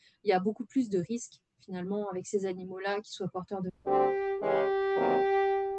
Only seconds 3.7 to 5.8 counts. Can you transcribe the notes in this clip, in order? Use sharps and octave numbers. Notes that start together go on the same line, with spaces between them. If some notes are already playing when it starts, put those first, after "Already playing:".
D2 D3 G3 C4 G4
C#3 E3 G#3 C#4 G4
E2 C3 D#3 F#3 A#3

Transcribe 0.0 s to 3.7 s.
il y a beaucoup plus de risques finalement avec ces animaux-là qui soient porteurs de